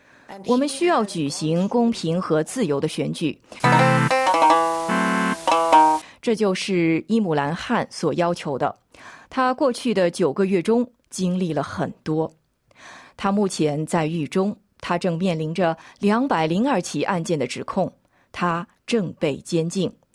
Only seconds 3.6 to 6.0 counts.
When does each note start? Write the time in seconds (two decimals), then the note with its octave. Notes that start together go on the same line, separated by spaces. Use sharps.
3.63 C3 E3 A3 B3
3.72 D#4
3.79 C4
4.11 C4
4.27 F#3
4.34 E3
4.42 D#3
4.50 E3
4.88 F#3 A3 C4
5.47 F#3
5.51 E3
5.72 D#3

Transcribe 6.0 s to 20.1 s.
这就是伊姆兰·汗所要求的。他过去的九个月中经历了很多。他目前在狱中。他正面临着两百零二起案件的指控，他正被监禁。